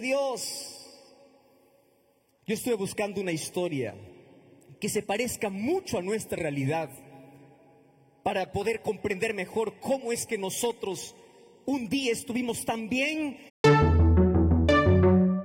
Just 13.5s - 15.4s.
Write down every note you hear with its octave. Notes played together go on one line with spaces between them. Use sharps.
D3 A4
E2
E2
F#3
E2
E2
D3 D5
F#2
F#3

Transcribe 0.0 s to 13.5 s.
Dios. Yo estoy buscando una historia que se parezca mucho a nuestra realidad para poder comprender mejor cómo es que nosotros un día estuvimos tan bien